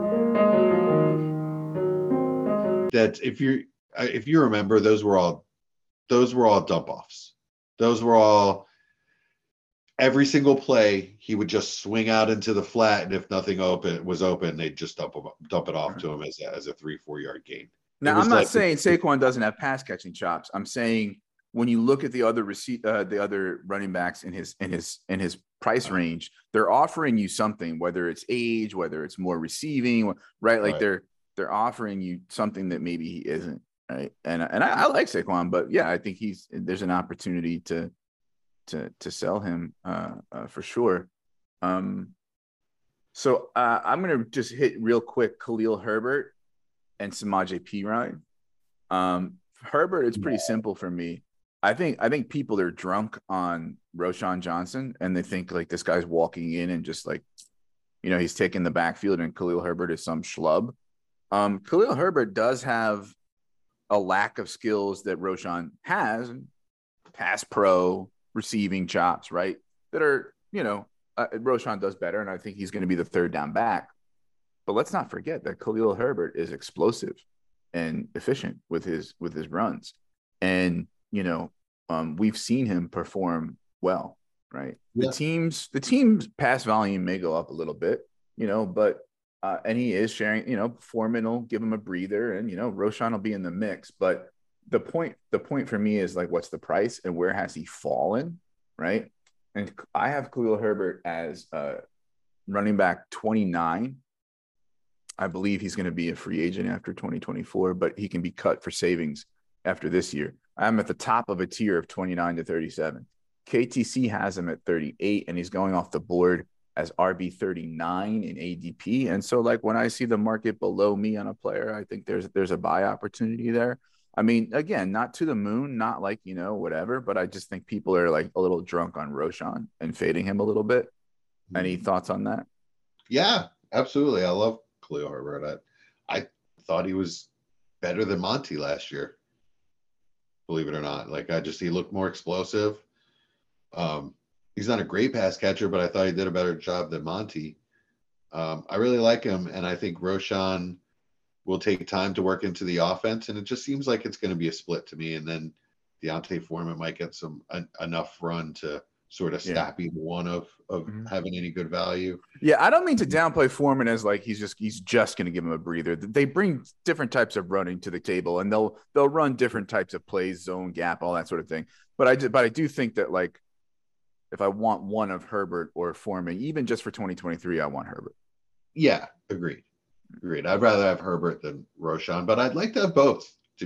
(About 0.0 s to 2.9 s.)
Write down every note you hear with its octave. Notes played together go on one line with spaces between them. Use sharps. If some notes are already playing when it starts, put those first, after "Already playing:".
Already playing: F3 G#3
A#3
G#3
F#3
F3
D#3
F#3
C4
G#3
F#3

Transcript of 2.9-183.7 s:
that's if you if you remember, those were all those were all dump offs. Those were all every single play he would just swing out into the flat, and if nothing open was open, they'd just dump him, dump it off to him as a, as a three four yard gain. Now, I'm not like- saying Saquon doesn't have pass catching chops. I'm saying when you look at the other receipt, uh, the other running backs in his in his in his price range, they're offering you something, whether it's age, whether it's more receiving, right? Like Right. they're they're offering you something that maybe he isn't, right? And and I, I like Saquon, but yeah, I think he's there's an opportunity to to to sell him uh, uh for sure. Um, so uh, I'm gonna just hit real quick Khalil Herbert and Samaj P. Ryan. Um, Herbert, it's pretty simple for me. I think I think people are drunk on Roschon Johnson and they think like this guy's walking in and just like, you know, he's taking the backfield and Khalil Herbert is some schlub. Um, Khalil Herbert does have a lack of skills that Roschon has, pass pro, receiving chops, right? That are, you know, uh, Roschon does better, and I think he's going to be the third down back. But let's not forget that Khalil Herbert is explosive and efficient with his with his runs, and you know um, we've seen him perform well. Right, Yeah. the teams the team's pass volume may go up a little bit, you know, but uh, and he is sharing. You know, Foreman will give him a breather, and you know Roschon will be in the mix, but the point the point for me is like what's the price and where has he fallen, right? And I have Khalil Herbert as uh running back 29. I believe he's going to be a free agent after 2024, but he can be cut for savings after this year. I'm at the top of a tier of 29 to 37. KTC has him at 38 and he's going off the board as RB 39 in ADP. And so like when I see the market below me on a player, I think there's there's a buy opportunity there. I mean, again, not to the moon, not like, you know, whatever, but I just think people are like a little drunk on Roschon and fading him a little bit. Any Mm-hmm. thoughts on that? Yeah, absolutely. I love Herbert. I, I thought he was better than Monty last year. Believe it or not. Like I just he looked more explosive. Um, he's not a great pass catcher, but I thought he did a better job than Monty. Um, I really like him, and I think Roschon will take time to work into the offense, and it just seems like it's going to be a split to me. And then D'Onta Foreman might get some en- enough run to sort of Yeah. one of of Mhm. having any good value. Yeah, I don't mean to downplay Foreman as like he's just he's just going to give him a breather. They bring different types of running to the table, and they'll they'll run different types of plays, zone gap, all that sort of thing. But I do, but I do think that like if I want one of Herbert or Foreman, even just for 2023, I want Herbert. Yeah, agreed. Agreed. I'd rather have Herbert than Roschon, but I'd like to have both, to